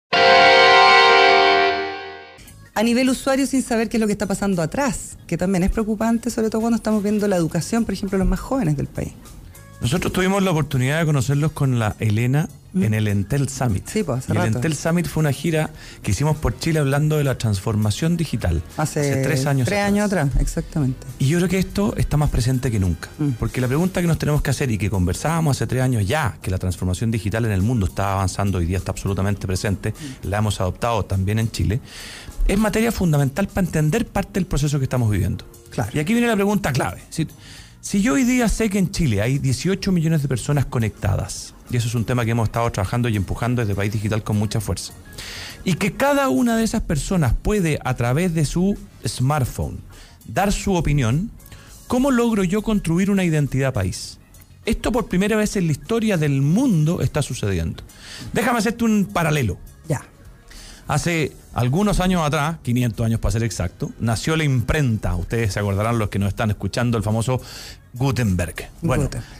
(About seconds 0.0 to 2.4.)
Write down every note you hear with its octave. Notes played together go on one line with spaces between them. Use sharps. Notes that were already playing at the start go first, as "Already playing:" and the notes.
G4 A#4 C5 F5 F#5